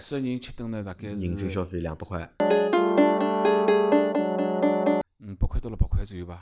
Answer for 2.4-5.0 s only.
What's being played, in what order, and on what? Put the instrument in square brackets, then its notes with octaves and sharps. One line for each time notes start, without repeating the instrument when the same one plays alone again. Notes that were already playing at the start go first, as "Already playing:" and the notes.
Already playing: [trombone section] F#3 G#3 [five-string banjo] D4
[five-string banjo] G#4
[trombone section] G3 A3 [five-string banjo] F4
[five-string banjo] D4
D4
G#4
G#4
D4
[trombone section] F#3 G#3 [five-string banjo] D4
[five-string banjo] D4
D4
D4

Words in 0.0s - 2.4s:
四个人吃顿呢，大概是人均消费两百块，